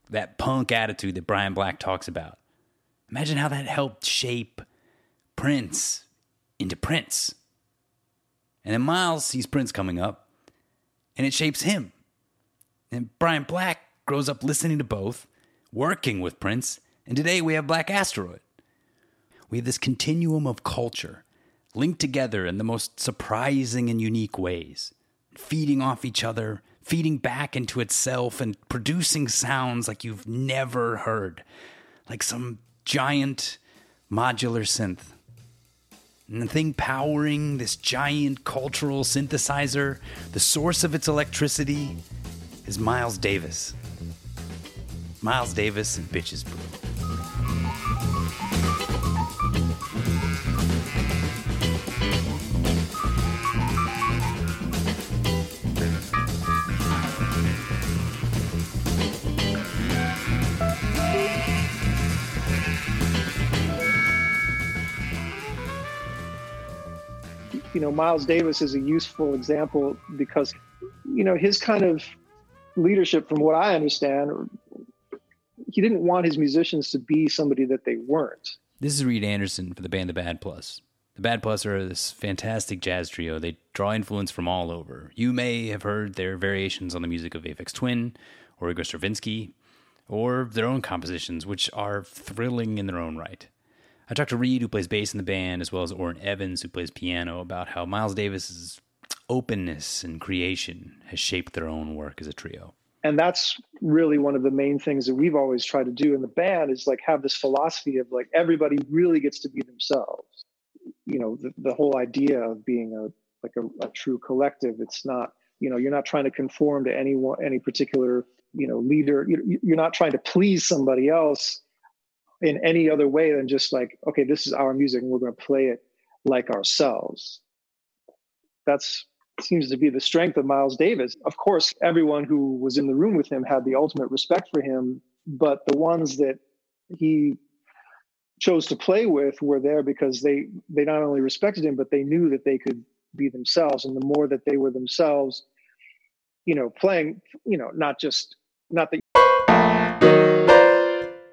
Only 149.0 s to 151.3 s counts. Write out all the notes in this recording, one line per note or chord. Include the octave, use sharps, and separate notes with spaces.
B4 C5 B5 C#6
A#1 A3
D#3 F#3 D#4
F4 B4 C5 D5 A#5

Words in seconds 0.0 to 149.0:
that punk attitude that Brian Black talks about. Imagine how that helped shape Prince into Prince. And then Miles sees Prince coming up, and it shapes him. And Brian Black grows up listening to both, working with Prince, and today we have Black Asteroid. We have this continuum of culture linked together in the most surprising and unique ways, feeding off each other, feeding back into itself, and producing sounds like you've never heard, like some giant modular synth. And the thing powering this giant cultural synthesizer, the source of its electricity, is Miles Davis. Miles Davis and Bitches Brew. Know, Miles Davis is a useful example because, you know, his kind of leadership, from what I understand, he didn't want his musicians to be somebody that they weren't. This is Reed Anderson for the band The Bad Plus. The Bad Plus are this fantastic jazz trio. They draw influence from all over. You may have heard their variations on the music of Aphex Twin or Igor Stravinsky, or their own compositions, which are thrilling in their own right. I talked to Reed, who plays bass in the band, as well as Orrin Evans, who plays piano, about how Miles Davis's openness and creation has shaped their own work as a trio. And that's really one of the main things that we've always tried to do in the band is like have this philosophy of like everybody really gets to be themselves. You know, the, the whole idea of being a like a, a true collective. It's not, you know, you're not trying to conform to any one, any particular, you know, leader. You're, you're not trying to please somebody else in any other way than just like, okay, this is our music and we're going to play it like ourselves. That's seems to be the strength of Miles Davis. Of course, everyone who was in the room with him had the ultimate respect for him, but the ones that he chose to play with were there because they they not only respected him, but they knew that they could be themselves. And the more that they were themselves, you know, playing, you know, not just not that